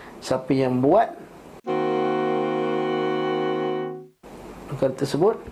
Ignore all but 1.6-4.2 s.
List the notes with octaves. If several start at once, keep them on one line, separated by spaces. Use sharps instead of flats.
D#3 A#3 C4 F#4